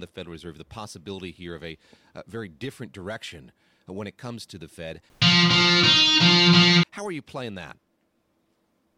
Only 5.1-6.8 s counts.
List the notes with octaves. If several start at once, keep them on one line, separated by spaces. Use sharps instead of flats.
F3
F3
D#4
F3
F3